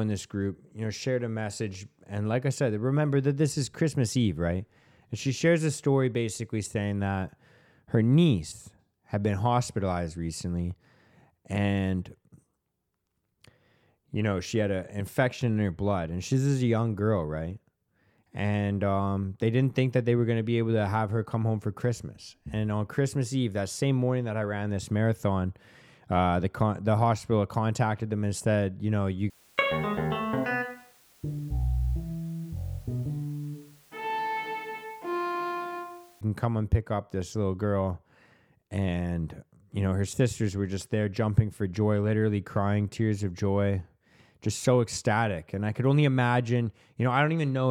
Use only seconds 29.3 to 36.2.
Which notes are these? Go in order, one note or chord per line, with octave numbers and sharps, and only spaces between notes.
C#5
D#2
G#3
D#2
A3
C3
B3
D3
B1
E3
F1
B2
D3
A4
F4